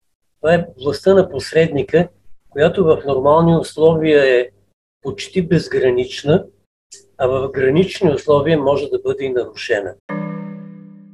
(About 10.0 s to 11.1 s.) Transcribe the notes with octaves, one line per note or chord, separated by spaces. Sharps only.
E3 G3 D4 C#5